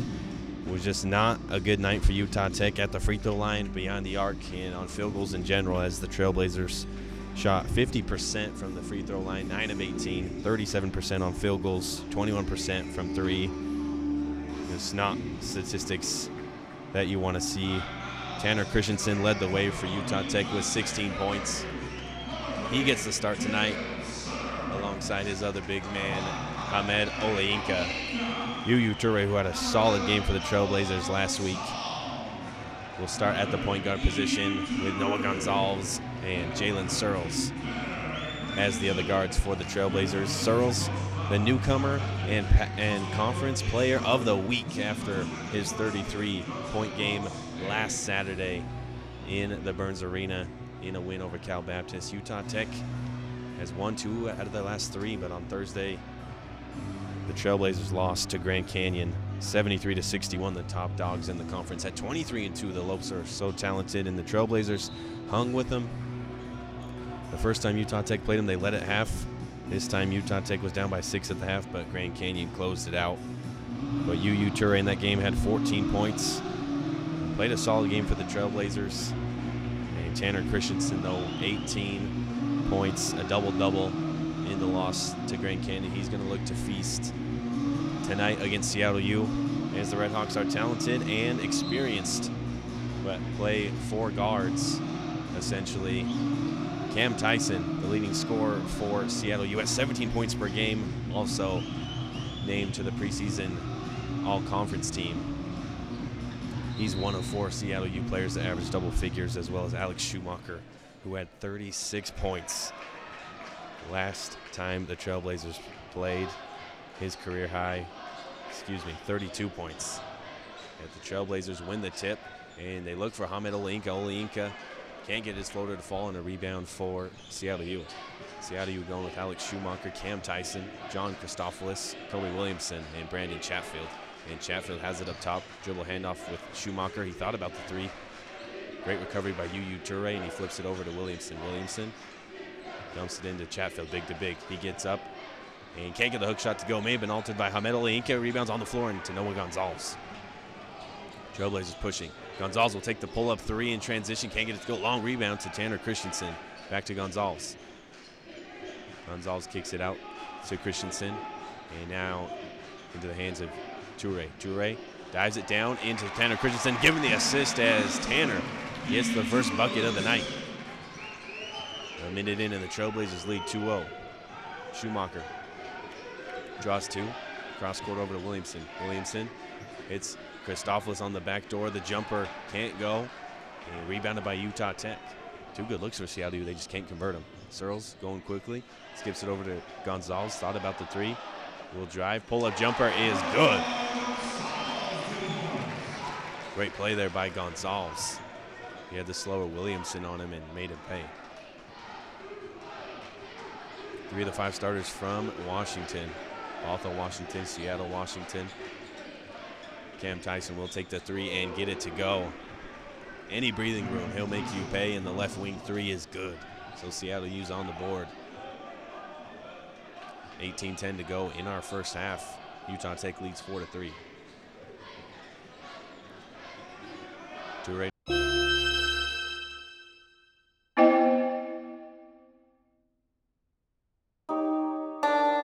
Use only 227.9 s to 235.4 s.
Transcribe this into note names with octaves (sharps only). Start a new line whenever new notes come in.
C#2 F4 E6 G6
B3 C4 E4 C5 D#5 G5
D#4 G4 C#5
D4 A4 A#4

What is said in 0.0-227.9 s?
It was just not a good night for Utah Tech at the free throw line, beyond the arc, and on field goals in general. As the Trailblazers shot 50% from the free throw line, 9 of 18, 37% on field goals, 21% from three. It's not statistics that you want to see. Tanner Christensen led the way for Utah Tech with 16 points. He gets the start tonight alongside his other big man, Hamed Olayinka. Yuyu Ture, who had a solid game for the Trailblazers last week, will start at the point guard position with Noah Gonzalez and Jalen Searles as the other guards for the Trailblazers. Searles, the newcomer and, and conference player of the week after his 33 point game last Saturday in the Burns Arena in a win over Cal Baptist. Utah Tech has won two out of their last three, but on Thursday, the Trailblazers lost to Grand Canyon 73 to 61, the top dogs in the conference. At 23 and 2, the Lopes are so talented, and the Trailblazers hung with them. The first time Utah Tech played them, they led at half. This time, Utah Tech was down by six at the half, but Grand Canyon closed it out. But UU Ture in that game had 14 points. Played a solid game for the Trailblazers. And Tanner Christensen, though, 18 points, a double double in the loss to Grand Canyon. He's going to look to feast tonight against Seattle U as the Redhawks are talented and experienced, but play four guards essentially. Cam Tyson, the leading scorer for Seattle U at 17 points per game, also named to the preseason all conference team. He's one of four Seattle U players that average double figures, as well as Alex Schumacher, who had 36 points last time the Trailblazers played. His career high, excuse me, 32 points. And the Trailblazers win the tip, and they look for Hamed Olayinka. Olayinka can't get his floater to fall, and a rebound for Seattle U. Seattle U going with Alex Schumacher, Cam Tyson, John Christofilis, Kobe Williamson, and Brandon Chatfield. And Chatfield has it up top. Dribble handoff with Schumacher. He thought about the three. Great recovery by UU Ture, and he flips it over to Williamson. Williamson dumps it into Chatfield, big to big. He gets up and can't get the hook shot to go. May have been altered by Hamed Olayinka. Rebounds on the floor into Noah Gonzalez. Trailblazers pushing. Gonzalez will take the pull up three in transition. Can't get it to go. Long rebound to Tanner Christensen. Back to Gonzalez. Gonzalez kicks it out to Christensen. And now into the hands of Ture. Ture dives it down into Tanner Christensen, giving the assist as Tanner gets the first bucket of the night. A minute in, and the Trailblazers lead 2 0. Schumacher draws two. Cross court over to Williamson. Williamson hits Christofilis on the back door. The jumper can't go. And rebounded by Utah Tech. Two good looks for Seattle. They just can't convert them. Searles going quickly. Skips it over to Gonzalez. Thought about the three. Will drive. Pull up jumper is good. Great play there by Gonzalez. He had the slower Williamson on him and made him pay. Three of the five starters from Washington. Bothell, Washington, Seattle, Washington. Cam Tyson will take the three and get it to go. Any breathing room, he'll make you pay, and the left wing three is good. So Seattle U's on the board. 18-10 to go in our first half. Utah Tech leads 4 to 3. Ture,